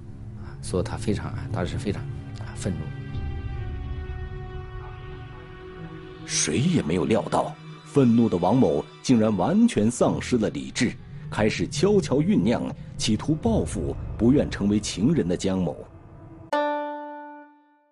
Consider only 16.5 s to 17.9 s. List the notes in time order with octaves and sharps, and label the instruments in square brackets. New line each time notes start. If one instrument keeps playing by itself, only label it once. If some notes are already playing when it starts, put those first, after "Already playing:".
[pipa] D4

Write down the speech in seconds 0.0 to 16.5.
啊，所以他非常啊，当时非常啊愤怒。谁也没有料到，愤怒的王某竟然完全丧失了理智。开始悄悄酝酿，企图报复不愿成为情人的江某。